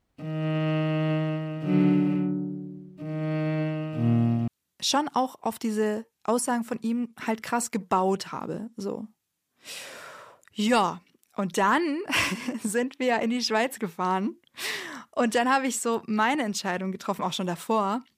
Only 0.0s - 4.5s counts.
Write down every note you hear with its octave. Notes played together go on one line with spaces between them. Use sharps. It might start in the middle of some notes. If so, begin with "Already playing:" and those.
D#3
D3 F#3
D#3
A#2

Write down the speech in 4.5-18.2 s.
schon auch auf diese Aussagen von ihm halt krass gebaut habe. So. Ja, und dann sind wir in die Schweiz gefahren. Und dann habe ich so meine Entscheidung getroffen, auch schon davor.